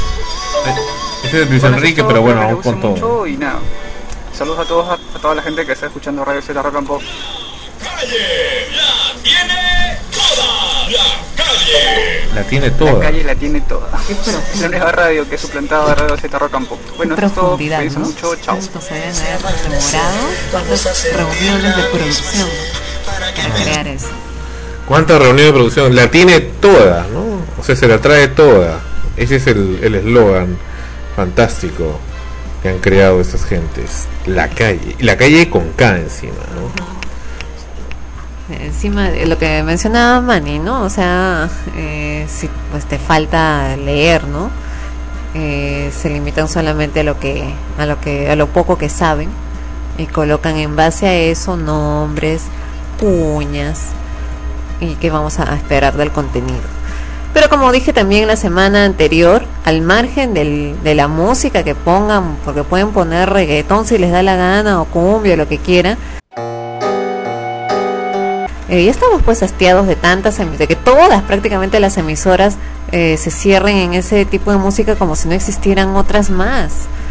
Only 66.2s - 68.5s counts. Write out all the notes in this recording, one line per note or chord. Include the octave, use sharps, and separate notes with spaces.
A#2 F#5
G3 B3 D#4 G#4
A#2
G3 B3 D#4 G#4
G3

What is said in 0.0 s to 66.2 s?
Ese es Luis Bueno, Enrique, pero bueno, aún con todo. mucho y nada. Saludos a todos, a, a toda la gente que está escuchando Radio Z Rock and Pop. La tiene La toda. calle la tiene toda. Es la nueva radio que suplantaba a Radio Z Pop. Bueno, eso es todo. profundidad, Cuídense ¿no? mucho. Chao. ¿Cuánto se deben haber demorado? ¿Cuántas reuniones de producción para crear eso? ¿Cuánta reunión de producción? La tiene toda, ¿no? O sea, se la trae toda. Ese es el el eslogan fantástico que han creado estas gentes. La calle. Y la calle con K encima, ¿no? Encima de lo que mencionaba Manny, ¿no? O sea, eh, si pues te falta leer, ¿no? Eh, se limitan solamente a lo que, a lo que, a lo poco que saben y colocan en base a eso nombres, cuñas y qué vamos a esperar del contenido. Pero como dije también la semana anterior, al margen del- de la música que pongan, porque pueden poner reggaetón si les da la gana o cumbia lo que quieran,